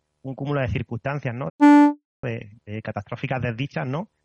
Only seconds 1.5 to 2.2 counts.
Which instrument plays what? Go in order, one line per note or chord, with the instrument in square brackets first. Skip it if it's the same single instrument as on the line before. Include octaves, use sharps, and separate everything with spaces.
[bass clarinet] D4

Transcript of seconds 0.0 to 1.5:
un cúmulo de circunstancias, ¿no?